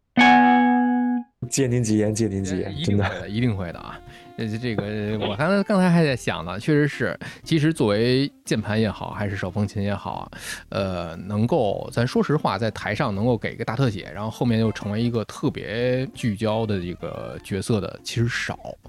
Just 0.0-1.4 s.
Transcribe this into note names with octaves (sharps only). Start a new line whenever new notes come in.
B3 F#5 G#5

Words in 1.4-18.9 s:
借您吉言，借您吉言，一定会的，一定会的啊。呃，这个我刚才刚才还在想呢，确实是，其实作为键盘也好，还是手风琴也好啊，呃，能够咱说实话，在台上能够给一个大特写，然后后面又成为一个特别聚焦的一个角色的，其实少，